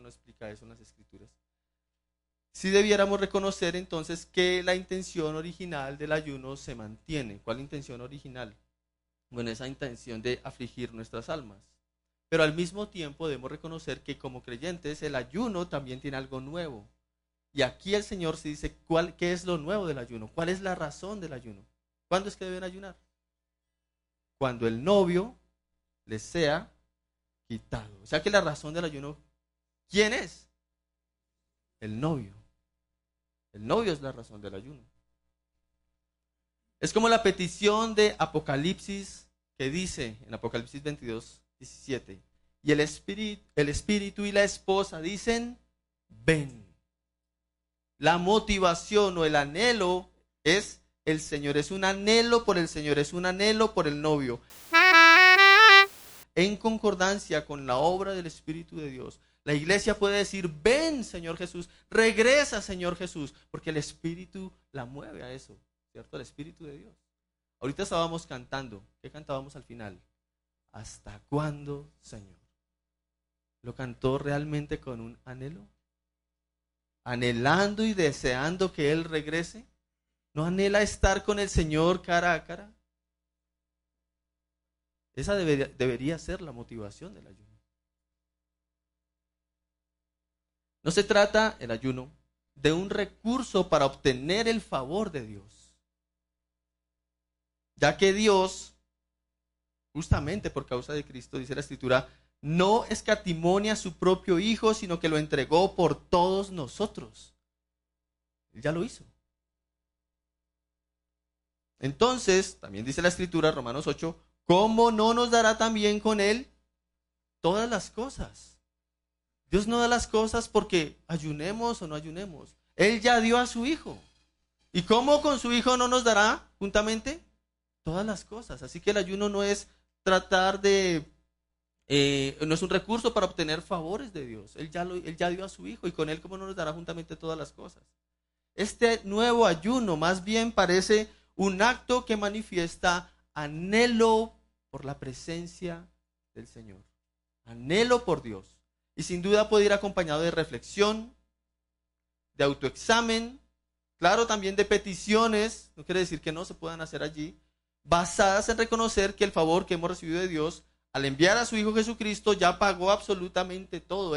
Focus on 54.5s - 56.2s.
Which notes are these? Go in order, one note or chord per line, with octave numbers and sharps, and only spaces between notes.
E4
F#4
E4
F#4
G4
A4
G4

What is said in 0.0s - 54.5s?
No explica eso en las escrituras. Si debiéramos reconocer entonces que la intención original del ayuno se mantiene. ¿Cuál intención original? Bueno, esa intención de afligir nuestras almas. Pero al mismo tiempo debemos reconocer que como creyentes el ayuno también tiene algo nuevo. Y aquí el Señor se dice cuál, qué es lo nuevo del ayuno, cuál es la razón del ayuno. ¿Cuándo es que deben ayunar? Cuando el novio les sea quitado. O sea que la razón del ayuno, ¿quién es? El novio. El novio es la razón del ayuno. Es como la petición de Apocalipsis que dice en Apocalipsis 22, 17, y el espíritu, el espíritu y la esposa dicen, ven. La motivación o el anhelo es el Señor, es un anhelo por el Señor, es un anhelo por el novio,